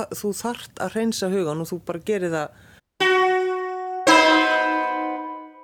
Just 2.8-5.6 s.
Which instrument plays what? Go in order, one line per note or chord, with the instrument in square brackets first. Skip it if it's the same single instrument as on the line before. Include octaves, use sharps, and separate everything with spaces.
[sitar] F#4
B3 D#4 C5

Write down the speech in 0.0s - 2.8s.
þú þart að reynsa hugan og þú bara gerir það